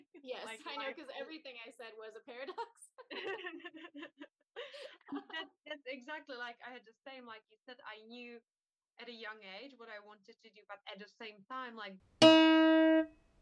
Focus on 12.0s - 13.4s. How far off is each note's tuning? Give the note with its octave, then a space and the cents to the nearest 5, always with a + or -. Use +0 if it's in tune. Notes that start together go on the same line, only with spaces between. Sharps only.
D#4 +45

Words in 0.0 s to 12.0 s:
yes like i know because everything i said was a paradox that, that's exactly like I had the same, like you said, I knew at a young age what I wanted to do, but at the same time, like